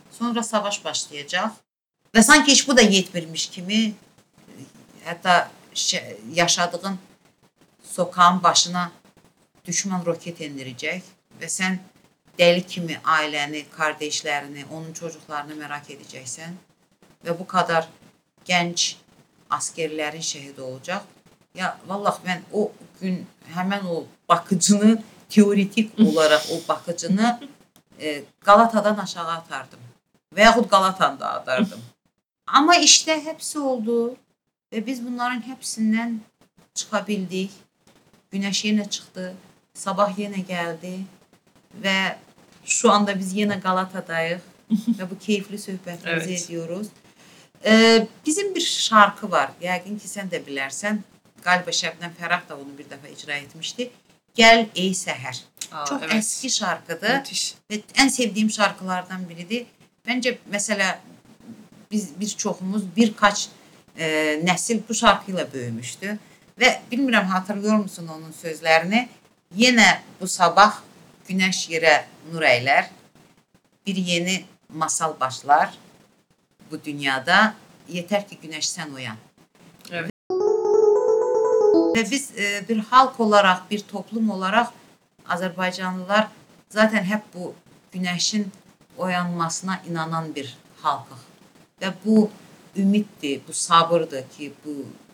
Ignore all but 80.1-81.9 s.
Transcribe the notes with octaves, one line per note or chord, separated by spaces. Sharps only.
F#4
G#4
A4
G#4
A4
G#4
B4
A4
B4
A4
B4
A4
G#4
E4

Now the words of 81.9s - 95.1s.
Və biz e, bir xalq olaraq, bir toplum olaraq Azərbaycanlılar Zaten hep bu günəşin oyanmasına inanan bir xalqıq. Və bu ümiddir, bu sabırdır ki, bu